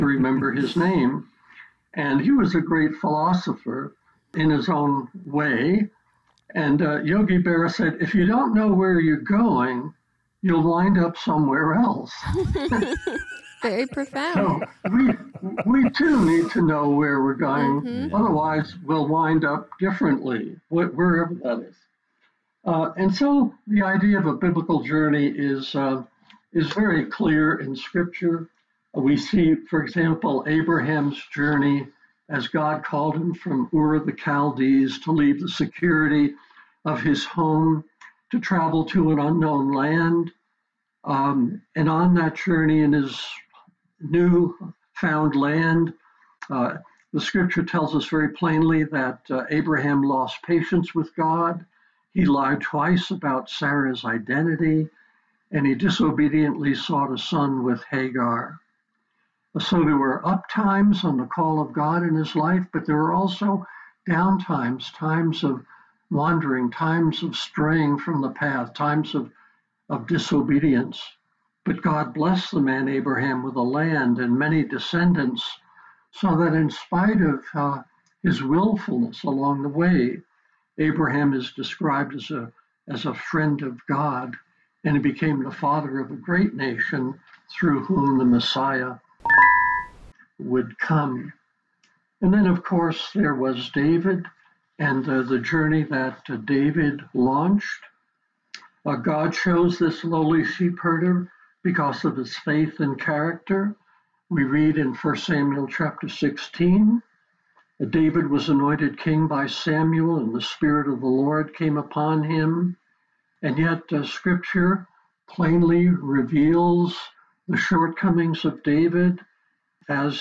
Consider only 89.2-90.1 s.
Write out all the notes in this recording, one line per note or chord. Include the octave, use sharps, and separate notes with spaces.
A#5 B5 G#6 A6 B6